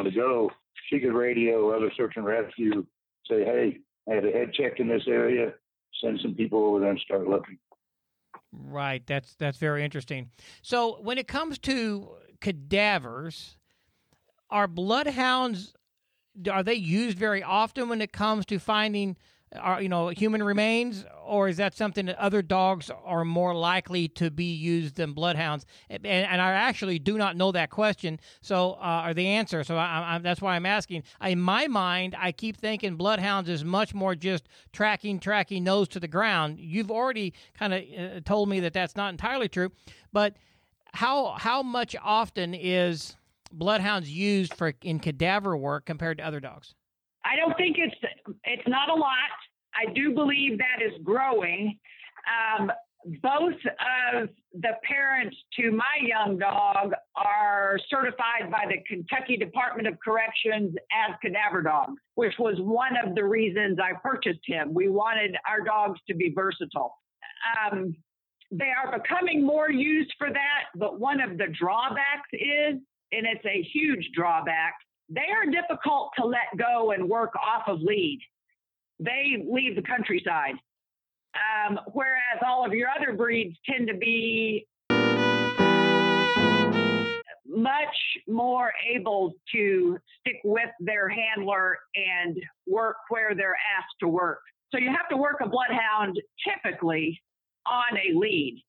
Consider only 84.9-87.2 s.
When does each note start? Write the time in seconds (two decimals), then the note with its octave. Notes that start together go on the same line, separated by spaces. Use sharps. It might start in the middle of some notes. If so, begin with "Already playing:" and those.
Already playing: A#2 G3 B3 D4 A#4
85.19 B4
85.57 E3 G3 B3 B4
86.36 A2 F3 G#3 B3
86.73 A#4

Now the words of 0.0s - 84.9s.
to go, she could radio other search and rescue, say, "Hey, I had a head check in this area. Send some people over there and start looking." Right. That's that's very interesting. So when it comes to cadavers, are bloodhounds are they used very often when it comes to finding are you know human remains or is that something that other dogs are more likely to be used than bloodhounds? And, and i actually do not know that question so uh, or the answer so I, I, that's why i'm asking. In my mind i keep thinking bloodhounds is much more just tracking tracking nose to the ground. You've already kind of uh, told me that that's not entirely true but how how much often is bloodhounds used for in cadaver work compared to other dogs? I don't think it's it's not a lot. I do believe that is growing. Um, both of the parents to my young dog are certified by the Kentucky Department of Corrections as cadaver dogs, which was one of the reasons I purchased him. We wanted our dogs to be versatile. Um, they are becoming more used for that, but one of the drawbacks is and it's a huge drawback. They are difficult to let go and work off of lead. They leave the countryside. Um, whereas all of your other breeds tend to be